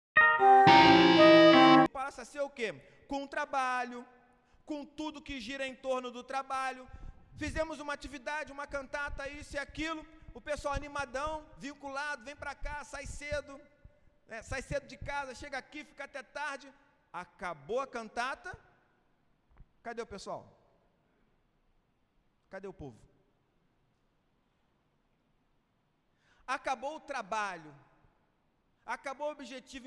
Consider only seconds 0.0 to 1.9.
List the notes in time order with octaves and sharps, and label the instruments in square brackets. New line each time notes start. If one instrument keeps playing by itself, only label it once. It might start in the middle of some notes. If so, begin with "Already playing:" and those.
[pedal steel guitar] A#4 D#5
[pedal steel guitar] C4 [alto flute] G4
[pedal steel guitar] F3 C#4 G5 [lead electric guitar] E4 A#5
[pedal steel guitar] E3 [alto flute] D#5
[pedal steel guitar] D#3 C#5 E5 [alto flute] C4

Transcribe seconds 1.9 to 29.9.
passa a ser o quê? Com o trabalho, com tudo que gira em torno do trabalho. Fizemos uma atividade, uma cantata, isso e aquilo o pessoal animadão, vinculado, vem para cá, sai cedo, né, sai cedo de casa, chega aqui, fica até tarde. Acabou a cantata, cadê o pessoal? Cadê o povo? Acabou o trabalho, acabou o objetivo